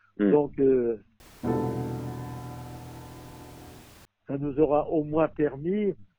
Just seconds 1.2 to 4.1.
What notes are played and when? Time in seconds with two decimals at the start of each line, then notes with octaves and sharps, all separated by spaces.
1.43 E1 C2 B2 D3 F4 A4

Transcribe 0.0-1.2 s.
Mm. Donc, euh,